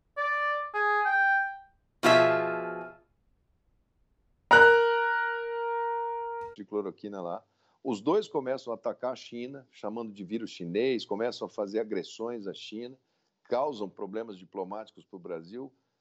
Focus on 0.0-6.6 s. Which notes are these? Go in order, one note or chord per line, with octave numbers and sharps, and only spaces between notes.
D5
G#4
G5
B2 F3 F4 G#4 C5 E5
A#4 A#5 F#6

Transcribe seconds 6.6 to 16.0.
de cloroquina lá. Os dois começam a atacar a China, chamando de vírus chinês, começam a fazer agressões à China, causam problemas diplomáticos para o Brasil,